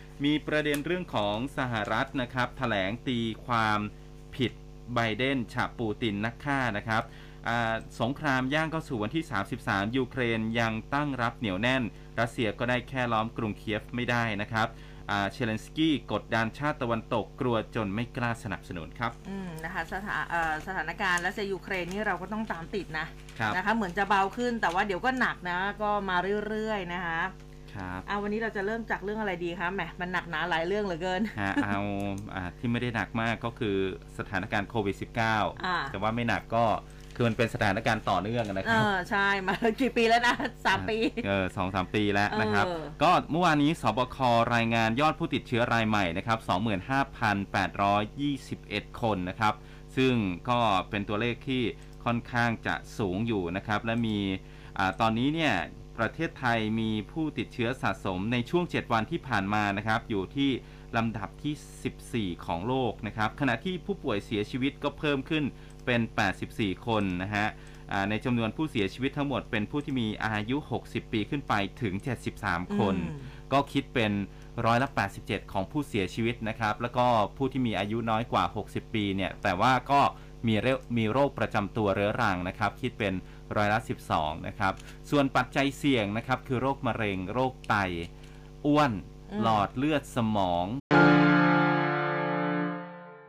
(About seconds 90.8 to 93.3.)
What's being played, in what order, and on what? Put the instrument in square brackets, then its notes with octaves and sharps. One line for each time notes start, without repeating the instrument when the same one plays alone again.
[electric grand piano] D3 F3 G#5 F6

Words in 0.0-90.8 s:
มีประเด็นเรื่องของสหรัฐนะครับแถลงตีความผิดไบเดนฉาบปูตินนักฆ่านะครับอ่าสงครามย่างเข้าสู่วันที่ 33 ยูเครนยังตั้งรับเหนียวแน่น รัสเซียก็ได้แค่ล้อมกรุงเคียฟไม่ได้นะครับอ่าเซเลนสกี้กดดันชาติตะวันตกกลัวจนไม่กล้าสนับสนุนครับอืมนะคะสถาเอ่อสถานการณ์รัสเซียยูเครนนี่เราก็ต้องตามติดนะครับนะคะเหมือนจะเบาขึ้นแต่ว่าเดี๋ยวก็หนักนะก็มาเรื่อยๆนะคะครับเอาวันนี้เราจะเริ่มจากเรื่องอะไรดีคะแหมมันหนักหนาหลายเรื่องเหลือเกินฮะเอาอ่าที่ไม่ได้หนักมากก็คือ สถานการณ์โควิดอ่า -19 แต่ว่าไม่หนักก็ คือมันเป็นสถานการณ์ต่อเนื่องนะเอครับ อใช่มากี่ปีแล้วนะสามปี เออสองสามปีแล้วนะครับ เออ ก็เมื่อวานนี้สบครายงานยอดผู้ติดเชื้อรายใหม่นะครับ 25,821 คนนะครับ ซึ่งก็เป็นตัวเลขที่ค่อนข้างจะสูงอยู่นะครับ และมีอาตอนนี้เนี่ย ประเทศไทยมีผู้ติดเชื้อสะสมในช่วง 7 วันที่ผ่านมานะครับ อยู่ที่ ลำดับที่ 14 ของโลกนะครับ ขณะที่ผู้ป่วยเสียชีวิตก็เพิ่มขึ้น เป็น 84 คนนะฮะ อ่าในจำนวนผู้เสียชีวิตทั้งหมดเป็นผู้ที่มีอายุ 60 ปีขึ้นไปถึง 73 คนอืม ก็คิดเป็นร้อยละ 87 ของผู้เสียชีวิตนะครับ แล้วก็ ผู้ที่มีอายุน้อยกว่า 60 ปีเนี่ย แต่ว่าก็ มีเรมีโรคประจำตัวเรื้อรังนะครับ คิดเป็นร้อยละ 12 นะครับ ส่วนปัจจัยเสี่ยงนะครับ คือโรคมะเร็ง โรคไตอ้วนอืมหลอดเลือดสมอง